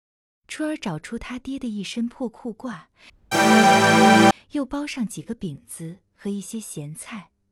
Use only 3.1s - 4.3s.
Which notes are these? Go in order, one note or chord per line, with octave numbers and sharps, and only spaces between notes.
A2 E3 G3 G5